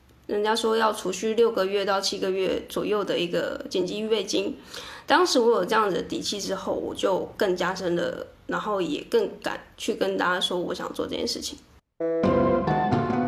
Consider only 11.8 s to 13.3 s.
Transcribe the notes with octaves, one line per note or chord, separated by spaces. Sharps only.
E3
C#2 F#2 G3 B3 F4 C5
D#3 G#3 F#4 A5
G2 A#2 D3 F4 F#4
A#3 B3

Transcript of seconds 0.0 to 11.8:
人家说要储蓄六个月到七个月左右的一个紧急预备金，当时我有这样子的底气之后，我就更加深了，然后也更敢去跟大家说我想做这件事情，